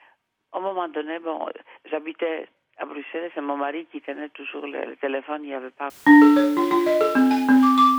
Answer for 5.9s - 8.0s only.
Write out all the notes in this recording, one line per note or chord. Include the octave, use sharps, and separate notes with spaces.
D4
A4
C#5
F4
F4
D#5
A4
C4
G#5
C4
D6
D6